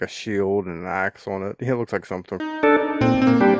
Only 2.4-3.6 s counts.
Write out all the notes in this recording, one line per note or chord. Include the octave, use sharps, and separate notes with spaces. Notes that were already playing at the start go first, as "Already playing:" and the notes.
Already playing: D#4
D4 A4
A#2 C4
C4
A#3
G3 D4 G4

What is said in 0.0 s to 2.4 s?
a shield and an axe on it. It looks like something